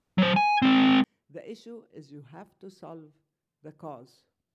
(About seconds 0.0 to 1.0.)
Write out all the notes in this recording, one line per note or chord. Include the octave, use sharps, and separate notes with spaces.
F#3 C5
G#5
G#3 C4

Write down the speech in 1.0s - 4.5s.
The issue is you have to solve the cause.